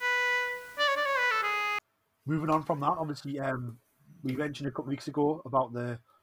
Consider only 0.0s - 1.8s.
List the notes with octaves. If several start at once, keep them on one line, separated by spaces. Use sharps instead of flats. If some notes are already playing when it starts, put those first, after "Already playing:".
Already playing: B4
D5
C#5
D5
C#5
B4
A4
G#4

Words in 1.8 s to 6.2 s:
moving on from that, obviously, um, we mentioned a couple of weeks ago about the